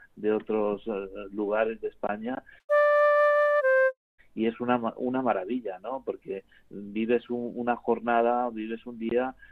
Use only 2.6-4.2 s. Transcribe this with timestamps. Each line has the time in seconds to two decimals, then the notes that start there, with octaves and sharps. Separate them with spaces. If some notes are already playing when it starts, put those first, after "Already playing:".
2.70 D5
3.62 C5